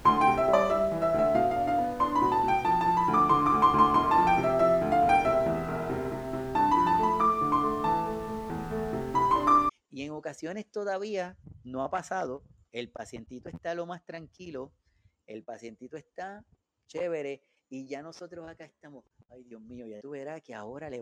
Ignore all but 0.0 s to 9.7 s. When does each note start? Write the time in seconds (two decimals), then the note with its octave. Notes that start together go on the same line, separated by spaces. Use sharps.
0.05 D2 C6
0.21 G5
0.27 C3
0.38 E5
0.48 G3
0.53 D5
0.70 G3 E5
0.91 E3
1.02 E5
1.14 D2 E5
1.35 B2 F5
1.51 D4 F5
1.67 F5
1.78 B3
2.00 D4 C6
2.15 B5
2.22 B2
2.32 A5
2.43 B2 G5
2.65 F3 A5
2.81 A5
2.86 F3
2.97 B5
3.08 D2
3.14 D6
3.29 D3 C6
3.46 D6
3.52 D2
3.62 C6
3.73 D2
3.79 C6
3.94 E1 C6
4.11 A5
4.17 F3
4.27 G5
4.38 C3
4.43 E5
4.59 F3 E5
4.81 D2
4.92 F5
5.02 E1
5.09 G5
5.25 C3 E5
5.46 E2
5.68 E1
5.89 C3
6.12 C3
6.33 C3
6.55 G2 A5
6.71 B5
6.77 F3
6.87 A5
6.98 A3
7.03 B5
7.20 A3 D6
7.41 D3
7.52 C6
7.62 A3
7.84 E3 A5
8.06 A3
8.28 A3
8.50 E2
8.71 A3
8.93 C3
9.14 C3 B5
9.31 D4 C6
9.47 D6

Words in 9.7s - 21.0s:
Y en ocasiones todavía no ha pasado, el pacientito está lo más tranquilo, el pacientito está chévere y ya nosotros acá estamos, ay Dios mío, ya tú verás que ahora le